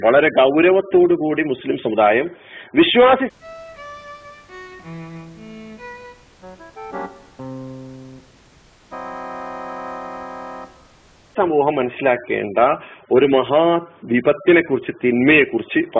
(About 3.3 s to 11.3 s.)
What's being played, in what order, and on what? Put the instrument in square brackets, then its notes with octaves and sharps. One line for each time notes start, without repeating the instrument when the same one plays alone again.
[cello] E5
D5
F#4
E3
A3
B4
[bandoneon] F#3
E4
A4 G5
F#3 G3 A#3 C#4 D4 G4
[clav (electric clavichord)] C3
[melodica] F#3 C4 E4 D#5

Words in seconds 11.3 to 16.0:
സമൂഹം മനസ്സിലാക്കേണ്ട ഒരു മഹാ വിപത്തിനെ കുറിച്ച് തിന്മയെ കുറിച്ച്